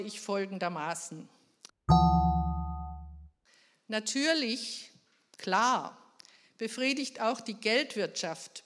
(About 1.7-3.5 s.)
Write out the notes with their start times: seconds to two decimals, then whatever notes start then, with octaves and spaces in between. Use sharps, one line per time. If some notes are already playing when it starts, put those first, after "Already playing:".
1.89 D2 E3 F3 F#5 A5 D#6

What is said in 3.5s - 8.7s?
Natürlich, klar, befriedigt auch die Geldwirtschaft